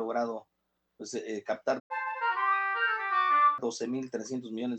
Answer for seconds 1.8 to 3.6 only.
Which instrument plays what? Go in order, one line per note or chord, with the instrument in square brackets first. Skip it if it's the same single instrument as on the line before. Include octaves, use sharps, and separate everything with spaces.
[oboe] C5 [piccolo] A5
[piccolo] A5
[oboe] C5
[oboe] A#4 [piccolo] A#5
[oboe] F#4
[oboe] G4 [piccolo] C6
[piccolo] D6
D#6
[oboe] A#4
[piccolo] G6
[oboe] A4
G4
[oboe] F#4 [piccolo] D6
[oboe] D4